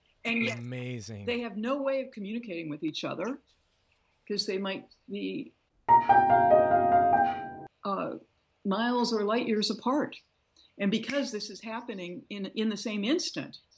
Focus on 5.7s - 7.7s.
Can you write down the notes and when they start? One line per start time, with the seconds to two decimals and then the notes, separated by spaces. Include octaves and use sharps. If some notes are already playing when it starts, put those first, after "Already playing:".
5.89 A#5
6.09 G5
6.30 F5
6.50 D#5
6.71 F5
6.92 F5
7.13 G5